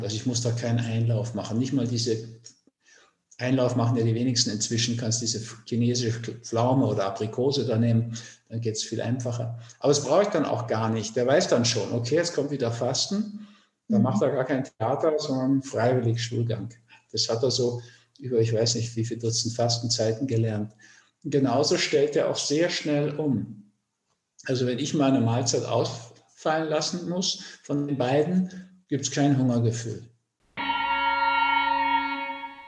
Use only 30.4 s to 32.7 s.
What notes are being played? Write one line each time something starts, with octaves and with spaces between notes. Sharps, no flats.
C#4 A#5